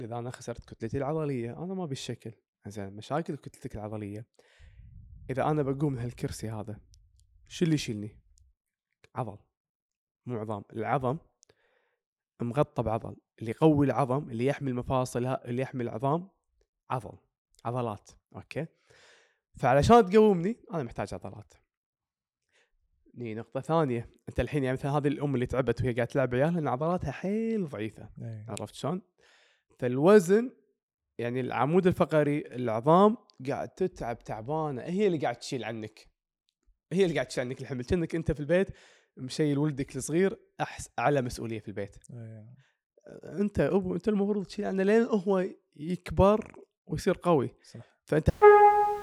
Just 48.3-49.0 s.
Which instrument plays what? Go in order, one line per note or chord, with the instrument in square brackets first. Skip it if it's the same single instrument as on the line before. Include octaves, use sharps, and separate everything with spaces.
[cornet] G#4